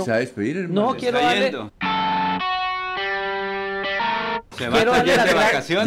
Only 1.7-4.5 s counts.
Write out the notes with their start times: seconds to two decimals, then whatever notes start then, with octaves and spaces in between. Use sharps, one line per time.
1.82 F#2 A4
2.40 F#4
2.97 G3
3.84 G3
3.99 A3 A#4